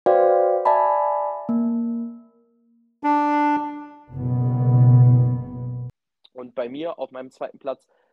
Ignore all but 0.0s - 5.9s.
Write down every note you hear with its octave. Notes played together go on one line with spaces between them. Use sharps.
F#4 B4 C5 D5 F5 G5
D5 E5 G#5 A5 B5
A#3
D4
F#1 B2 B3